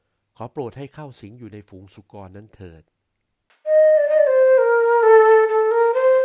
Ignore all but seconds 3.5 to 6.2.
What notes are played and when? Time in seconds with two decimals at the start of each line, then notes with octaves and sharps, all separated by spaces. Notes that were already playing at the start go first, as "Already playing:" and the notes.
3.66 D#5
3.97 D5
4.09 D#5
4.18 D5
4.27 C5
4.58 A#4
5.03 A4
5.49 A4
5.71 A#4
5.94 C5